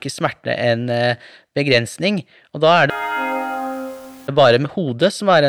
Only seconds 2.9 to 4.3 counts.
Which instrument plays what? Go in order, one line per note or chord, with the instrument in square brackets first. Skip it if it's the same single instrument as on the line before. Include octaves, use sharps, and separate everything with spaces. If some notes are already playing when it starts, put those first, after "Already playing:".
Already playing: [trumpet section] D#4 G#4 F5
[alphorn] C4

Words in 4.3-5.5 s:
det bare med hodet som er